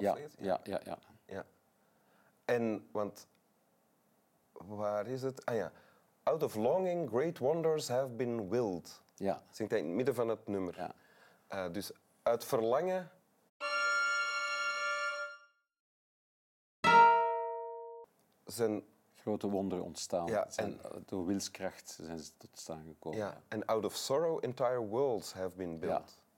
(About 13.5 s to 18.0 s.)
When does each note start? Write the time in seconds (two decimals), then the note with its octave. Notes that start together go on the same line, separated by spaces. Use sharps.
13.62 D5 C#6 F6
16.84 A#4 E5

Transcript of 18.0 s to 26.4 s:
zijn... Grote wonderen ontstaan. Ja, Zijn, eh, Door wilskracht zijn ze tot staan gekomen. Ja. En out of sorrow, entire worlds have been built.